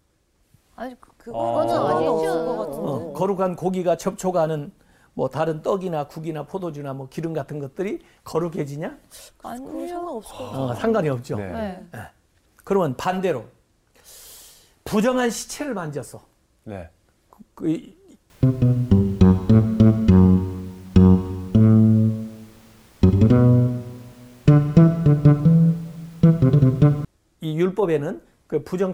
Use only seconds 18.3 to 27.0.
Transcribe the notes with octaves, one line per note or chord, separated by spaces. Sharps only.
C3
B2
G2
F#2
A2
A2
F#2
F#2
A2
F#2
G2
A2
B2
D3
E3
D3
D3
E3
E3
C3
D3
C3
D3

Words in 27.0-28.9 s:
이 율법에는 그 부정